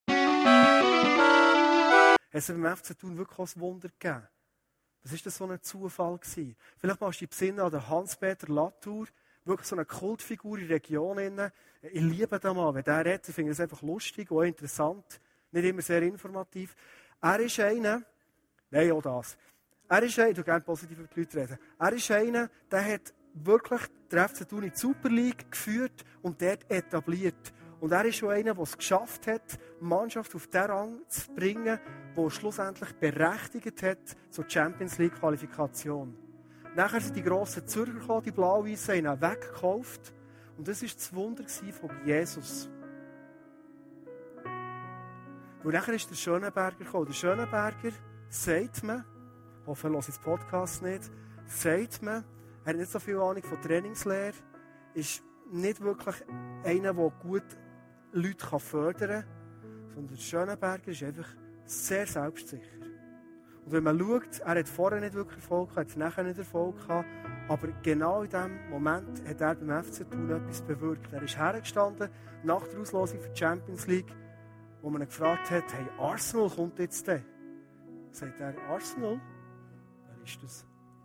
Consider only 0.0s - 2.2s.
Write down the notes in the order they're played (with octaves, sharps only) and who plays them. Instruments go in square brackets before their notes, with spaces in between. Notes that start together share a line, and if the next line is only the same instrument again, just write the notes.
[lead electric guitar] C#4 [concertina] F#4
[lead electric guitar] D4
[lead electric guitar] B3 [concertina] C#5 E5 G5
[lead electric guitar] C#4
[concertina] B3 [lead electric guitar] F#4
[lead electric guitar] E4
D4
[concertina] D4 A#4 C#5 [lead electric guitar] E4
[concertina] D4
G4 B4 F#5